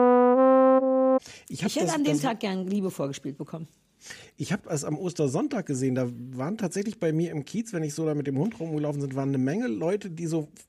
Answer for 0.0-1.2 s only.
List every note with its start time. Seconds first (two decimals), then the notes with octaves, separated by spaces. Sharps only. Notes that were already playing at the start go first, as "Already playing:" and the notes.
Already playing: B3
0.35 C4
0.81 C4